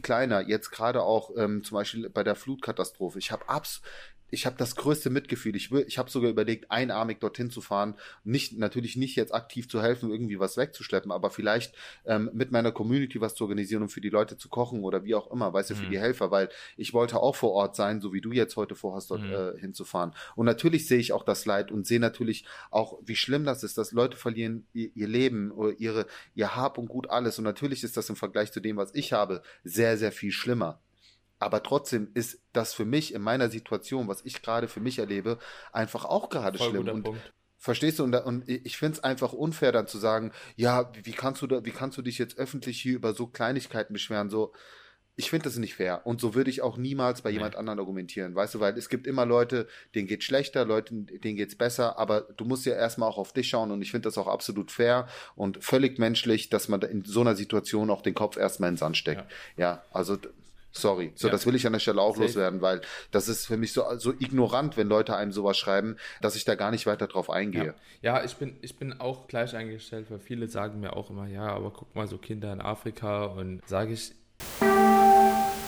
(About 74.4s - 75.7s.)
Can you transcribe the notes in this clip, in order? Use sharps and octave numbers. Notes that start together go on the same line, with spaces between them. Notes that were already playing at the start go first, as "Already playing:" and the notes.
A3 G4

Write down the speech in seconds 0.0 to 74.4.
kleiner. Jetzt gerade auch ähm, zum Beispiel bei der Flutkatastrophe. Ich habe abs ich habe das größte Mitgefühl. Ich, will, ich habe sogar überlegt, einarmig dorthin zu fahren. Nicht, natürlich nicht jetzt aktiv zu helfen, irgendwie was wegzuschleppen, aber vielleicht ähm, mit meiner Community was zu organisieren, um für die Leute zu kochen oder wie auch immer, weißt du, für mhm. die Helfer, weil ich wollte auch vor Ort sein, so wie du jetzt heute vorhast, dort mhm. äh, hinzufahren. Und natürlich sehe ich auch das Leid und sehe natürlich auch, wie schlimm das ist, dass Leute verlieren ihr, ihr Leben oder ihre, ihr Hab und Gut alles. Und natürlich ist das im Vergleich zu dem, was ich habe, sehr, sehr viel schlimmer. Aber trotzdem ist das für mich in meiner Situation, was ich gerade für mich erlebe, einfach auch gerade schlimm. Und Punkt. Verstehst du? Und, und ich finde es einfach unfair, dann zu sagen, ja, wie kannst du da, wie kannst du dich jetzt öffentlich hier über so Kleinigkeiten beschweren? So, ich finde das nicht fair. Und so würde ich auch niemals bei nee. jemand anderen argumentieren. Weißt du, weil es gibt immer Leute, denen geht schlechter, Leuten, denen geht's besser, aber du musst ja erstmal auch auf dich schauen und ich finde das auch absolut fair und völlig menschlich, dass man in so einer Situation auch den Kopf erstmal in den Sand steckt. Ja, ja also Sorry. So, ja. das will ich an der Stelle auch Safe. loswerden, weil das ist für mich so, so ignorant, wenn Leute einem sowas schreiben, dass ich da gar nicht weiter drauf eingehe. Ja, ja ich bin, ich bin auch gleich eingestellt, weil viele sagen mir auch immer, ja, aber guck mal, so Kinder in Afrika und sage ich,